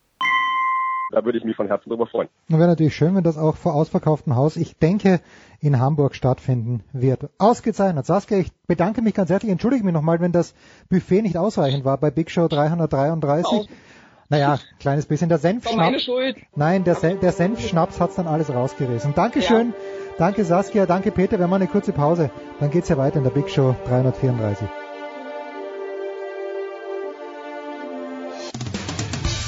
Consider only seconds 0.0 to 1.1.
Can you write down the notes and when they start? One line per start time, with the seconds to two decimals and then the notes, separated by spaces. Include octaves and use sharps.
0.21 C6 B6 C7